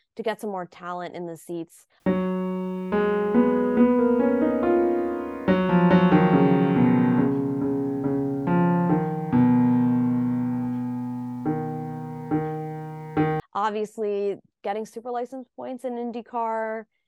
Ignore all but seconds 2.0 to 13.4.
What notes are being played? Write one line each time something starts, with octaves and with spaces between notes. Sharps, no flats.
F#3
G#3
B3
B3
A#3
C#4
D#4
F4
F#3
F3
F#3
D#3
C#3
B2
C#3
C#3
C#3
F3
D#3
B2
D#3
D#3
D#3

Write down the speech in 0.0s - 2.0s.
to get some more talent in the seats.